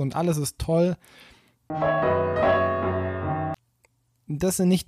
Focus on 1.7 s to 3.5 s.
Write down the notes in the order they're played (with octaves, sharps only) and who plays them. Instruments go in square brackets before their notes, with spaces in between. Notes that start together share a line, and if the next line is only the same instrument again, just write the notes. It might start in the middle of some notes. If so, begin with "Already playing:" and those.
Already playing: [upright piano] D#3
C#5 E5
E5
F#2 B4 D#5
D#5
F#2 C#5 E5
F#2
D#3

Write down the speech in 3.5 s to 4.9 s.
das sind nicht